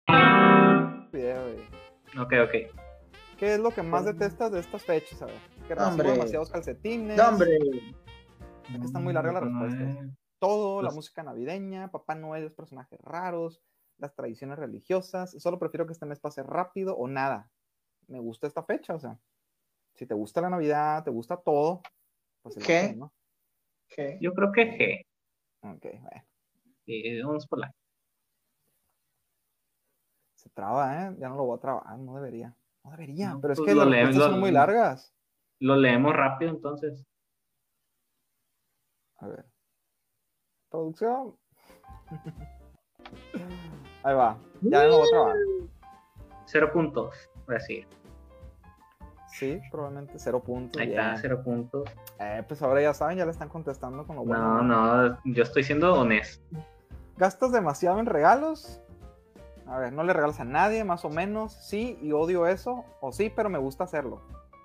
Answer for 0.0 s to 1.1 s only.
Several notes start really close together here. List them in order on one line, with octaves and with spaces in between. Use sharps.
E3 C4 F#4 A#3 G3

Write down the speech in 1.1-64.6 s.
video. güey. Ok, ok. ¿Qué es lo que más detestas de estas fechas? A ver, que recibo demasiados calcetines. No, hombre. Es que están muy largas las respuestas. Eh, Todo, la música navideña, Papá Noel, los personajes raros, las tradiciones religiosas. Solo prefiero que este mes pase rápido o nada. Me gusta esta fecha, o sea, si te gusta la Navidad, te gusta todo, pues lo que, ¿no? G. Yo creo que G. Ok, bueno. Eh, vamos por la. Se traba, ¿eh? Ya no lo voy a trabar, no debería. No debería, No, pero es pues que las leemos, respuestas lo- son muy largas. Lo leemos rápido entonces. A ver. Producción. Ahí va. Ya no lo voy a trabar. Cero puntos, voy a decir. Sí, probablemente cero puntos. Ahí está, cero puntos. Eh, pues ahora ya saben, ya le están contestando con lo No, bueno. no, yo estoy siendo honesto. ¿Gastas demasiado en regalos? A ver, no le regalas a nadie, más o menos. Sí, y odio eso. O sí, pero me gusta hacerlo.